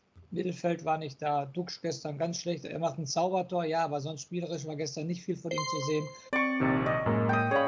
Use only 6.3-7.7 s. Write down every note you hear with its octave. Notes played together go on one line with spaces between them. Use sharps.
C4 D5 C#6
A#1 C3 D#3
D#5
F#2 A2 G#3 A#3 A#4
G5 D#6
C#4 G#4 C#5 D5 F5 B5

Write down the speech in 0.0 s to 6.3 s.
Mittelfeld war nicht da. Duxch gestern ganz schlecht. Er macht ein Zaubertor, ja, aber sonst spielerisch war gestern nicht viel von ihm zu sehen.